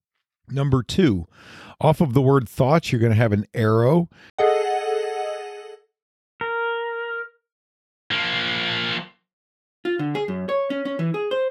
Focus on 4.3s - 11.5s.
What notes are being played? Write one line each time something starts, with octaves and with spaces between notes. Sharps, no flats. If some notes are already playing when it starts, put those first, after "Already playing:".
G#4 A4 D#5 F#5
A#4
F3 A#3
F4
D3
G#4
F#2
C#5
C#4
C#4
E3
G#4
C5